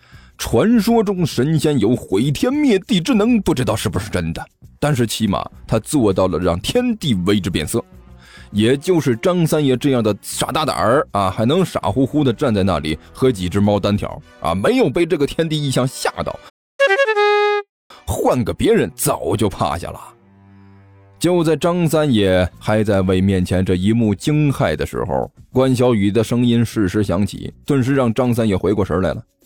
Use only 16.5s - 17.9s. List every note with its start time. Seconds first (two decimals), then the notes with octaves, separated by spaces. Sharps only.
16.80 C#5
16.88 G4
16.97 C#5
17.06 A4
17.15 G#4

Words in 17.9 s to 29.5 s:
换个别人早就趴下了。就在张三爷还在为面前这一幕惊骇的时候，关小雨的声音适时响起，顿时让张三爷回过神来了。